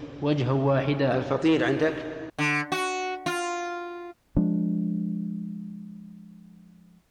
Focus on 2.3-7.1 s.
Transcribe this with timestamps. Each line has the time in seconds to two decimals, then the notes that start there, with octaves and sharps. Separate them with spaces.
2.38 D3
2.72 F#4
3.26 F4
4.36 F3 G#3 D4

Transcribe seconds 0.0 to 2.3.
وجها واحدا. الفطير عندك؟